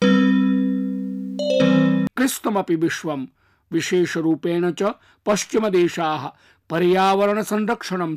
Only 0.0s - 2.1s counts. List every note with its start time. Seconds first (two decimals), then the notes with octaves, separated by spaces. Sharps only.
0.02 G3 C4 B4
1.39 D5
1.50 C5
1.60 E3 G3 C4 B4